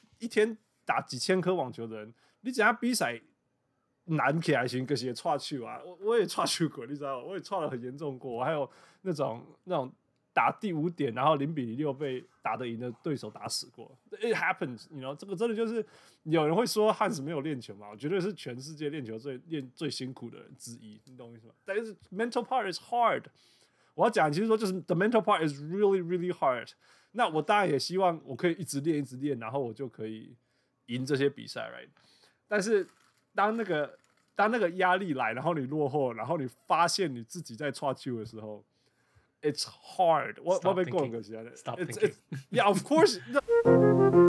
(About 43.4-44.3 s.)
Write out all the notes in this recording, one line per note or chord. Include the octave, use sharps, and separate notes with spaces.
A#4
C3 F3 C4 A#4
G#4
G4
F3 F4